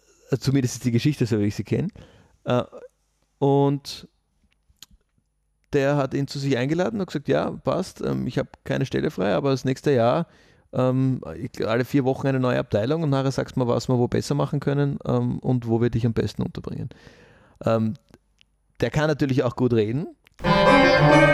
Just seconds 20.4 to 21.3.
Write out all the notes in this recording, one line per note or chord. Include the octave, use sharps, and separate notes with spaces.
F3 G3
C4 C#4 C5
F4
D3
D#4 D5